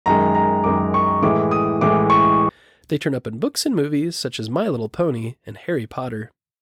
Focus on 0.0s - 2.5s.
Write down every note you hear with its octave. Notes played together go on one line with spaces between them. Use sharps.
F#2 D#3 G#3 A#5
A#5
F#2 D#3 G#3 D6
C#6
A2 E3 G#3 D6
D#6
A2 E3 G#3 D6
C#6